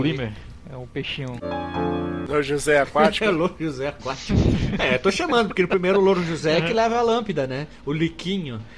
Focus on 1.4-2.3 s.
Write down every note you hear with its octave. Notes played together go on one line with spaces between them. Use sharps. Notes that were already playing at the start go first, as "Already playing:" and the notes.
Already playing: F2 D3 F3 A3 C#5 D5
G#5
F2 D3 F3 A3 G#5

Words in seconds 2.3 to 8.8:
O José Aquático. É Louro José aquático. é, tô chamando, porque o primeiro Louro José é que leva a lâmpada, né? O liquinho.